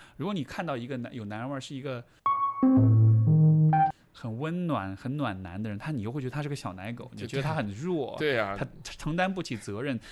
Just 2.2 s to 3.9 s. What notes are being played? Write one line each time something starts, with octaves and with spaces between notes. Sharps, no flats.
C#6
C4
A2
D#3
G5